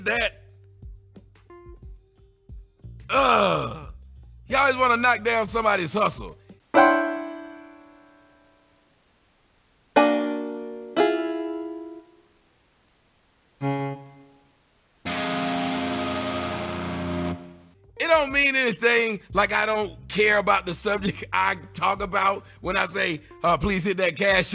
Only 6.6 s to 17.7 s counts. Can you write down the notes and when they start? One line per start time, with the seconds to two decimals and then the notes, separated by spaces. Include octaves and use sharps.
6.74 D4 E4 C#5 F#5 G5 C6
9.96 A#3 D4 F#4 G#5
10.96 E4 F4 G#4
13.62 C#3
15.06 F2 G#3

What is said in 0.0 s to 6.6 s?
that. Ugh. Y'all always want to knock down somebody's hustle.